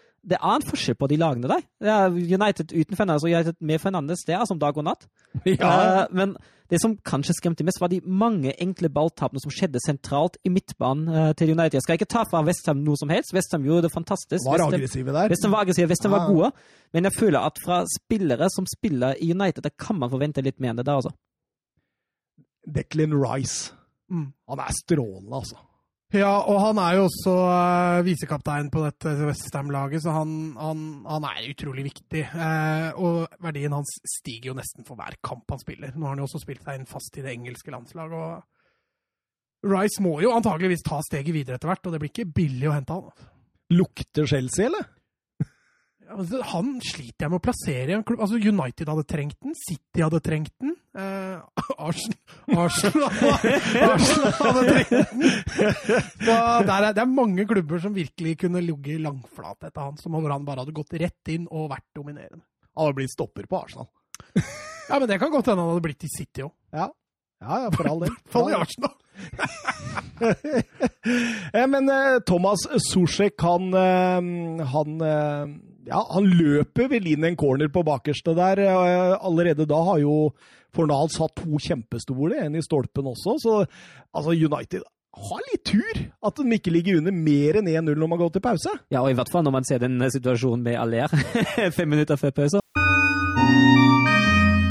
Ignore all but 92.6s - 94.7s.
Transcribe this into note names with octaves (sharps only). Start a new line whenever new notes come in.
F#2 D4 D#6 F#6
B2 A#3 B3 C#4 A#5
D6
G#3 D#5 G6
F2 G#3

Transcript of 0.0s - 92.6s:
det er en forskjell på de lagene der. Det er United uten Fernandes og United med Fernandes, det er som dag og natt. Ja. Eh, men det som kanskje skremte mest, var de mange enkle balltapene som skjedde sentralt i midtbanen eh, til United. Jeg skal ikke ta fra Westham noe som helst. Westham gjorde det fantastisk. Var West aggressive der. Westham var aggressive, Westham var gode. Men jeg føler at fra spillere som spiller i United, da kan man forvente litt mer enn det der, altså. Declan Rice. Mm. Han er strålende, altså. Ja, og han er jo også uh, visekaptein på dette Westham-laget, så han, han, han er utrolig viktig. Uh, og verdien hans stiger jo nesten for hver kamp han spiller. Nå har han jo også spilt seg inn fast i det engelske landslaget. og Rice må jo antageligvis ta steget videre etter hvert, og det blir ikke billig å hente han. Lukter Chelsea, eller? Han sliter jeg med å plassere i en klubb. Altså, United hadde trengt den, City hadde trengt den. Eh, Arsenal, Arsenal, Arsenal hadde den. Der er, det er mange klubber som virkelig kunne ligget langflat etter han, som hvor han bare hadde gått rett inn og vært dominerende. Han hadde blitt stopper på Arsenal. Ja, men det kan godt hende han hadde blitt i City òg. Ja. ja, ja, for all del. Fall i Arsenal. Eh, Men eh, Thomas Zuzek, han, han Ja, han løper vel inn en corner på bakerste der. Eh, Allerede da har jo Fornals hatt to kjempestore, en i stolpen også. Så altså, United har litt tur at de ikke ligger under mer enn 1-0 når man går til pause. Ja, og i hvert fall når man ser den situasjonen med Aller fem minutter før pause.